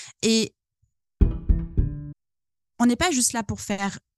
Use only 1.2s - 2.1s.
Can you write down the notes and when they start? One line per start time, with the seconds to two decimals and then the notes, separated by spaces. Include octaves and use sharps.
1.21 E3
1.49 E3
1.78 D3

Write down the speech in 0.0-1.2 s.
et